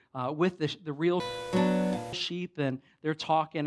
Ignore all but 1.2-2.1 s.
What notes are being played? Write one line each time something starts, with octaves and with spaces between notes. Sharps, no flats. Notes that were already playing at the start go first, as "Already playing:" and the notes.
Already playing: A#2 B4
F#3 B3 D4
A#2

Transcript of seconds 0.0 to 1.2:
uh, with the, the real